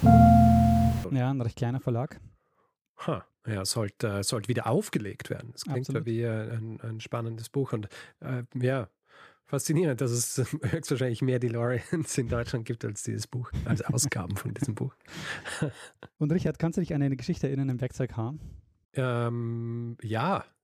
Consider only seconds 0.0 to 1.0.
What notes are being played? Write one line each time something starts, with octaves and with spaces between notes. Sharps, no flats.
E2 B2 A3 F5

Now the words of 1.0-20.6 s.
Oder? Ja, ein recht kleiner Verlag. Ha, ja, sollte, äh, sollte wieder aufgelegt werden. Das klingt ja wie ein, ein spannendes Buch und äh, ja, faszinierend, dass es höchstwahrscheinlich mehr DeLoreans in Deutschland gibt als dieses Buch, als Ausgaben von diesem Buch. und Richard, kannst du dich an eine Geschichte erinnern im Werkzeug H? Ähm, ja,